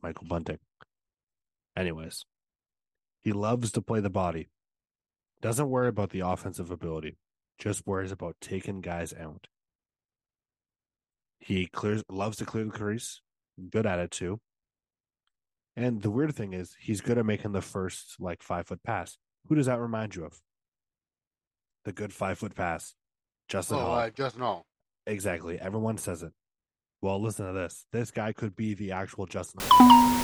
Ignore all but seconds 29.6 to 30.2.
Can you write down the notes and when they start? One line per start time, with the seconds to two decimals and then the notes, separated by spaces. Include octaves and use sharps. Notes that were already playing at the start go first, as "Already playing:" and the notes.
29.71 B5
29.80 B3
29.90 A#5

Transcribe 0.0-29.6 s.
Michael Bunting. Anyways, he loves to play the body. Doesn't worry about the offensive ability. Just worries about taking guys out. He clears, loves to clear the crease. Good at it too. And the weird thing is, he's good at making the first like five foot pass. Who does that remind you of? The good five foot pass. Justin Oh, Holl. uh, Justin Holl. Exactly. Everyone says it. Well, listen to this. This guy could be the actual Justin